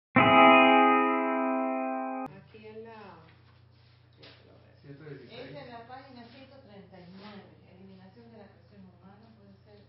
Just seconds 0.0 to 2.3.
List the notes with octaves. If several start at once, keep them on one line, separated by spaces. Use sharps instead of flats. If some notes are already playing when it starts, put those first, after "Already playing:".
C4 E4 G#4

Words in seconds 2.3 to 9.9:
Aquí en la... Es de la página 139, eliminación de la creación humana, puede ser